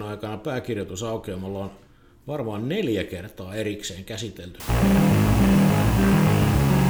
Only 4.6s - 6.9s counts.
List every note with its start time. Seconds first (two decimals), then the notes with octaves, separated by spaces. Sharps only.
4.69 A#1
4.82 G3
4.97 D#3
5.11 G#2
5.26 A#1
5.40 G3
5.55 D#3
5.70 G#2
5.83 A#1
5.98 G3
6.13 D#3
6.27 G#2
6.41 C#2
6.55 C#2
6.70 F#3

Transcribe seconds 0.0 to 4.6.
aikana pääkirjoitusaukeamalla on varmaan neljä kertaa erikseen käsitelty